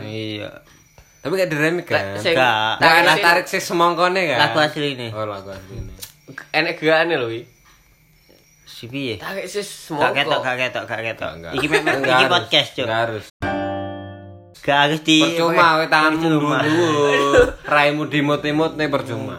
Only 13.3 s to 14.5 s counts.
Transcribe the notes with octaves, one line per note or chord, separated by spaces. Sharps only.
G2 F3 D4 C5 D#5 G5